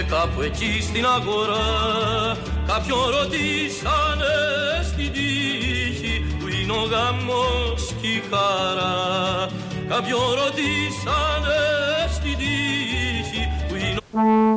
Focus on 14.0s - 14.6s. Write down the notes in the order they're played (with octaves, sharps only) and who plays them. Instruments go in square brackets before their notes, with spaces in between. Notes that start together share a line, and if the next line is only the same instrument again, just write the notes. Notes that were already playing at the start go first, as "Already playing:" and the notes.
[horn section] A3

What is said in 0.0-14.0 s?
κάπου εκεί στην αγορά Κάποιον ρωτήσανε στην τύχη Που είναι ο γάμος και η χαρά. Κάποιον ρωτήσανε στην τύχη Που είναι